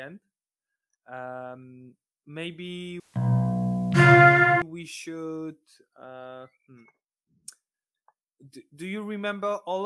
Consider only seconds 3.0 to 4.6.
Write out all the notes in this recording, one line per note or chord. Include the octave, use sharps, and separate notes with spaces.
B1
C#3 F4 F5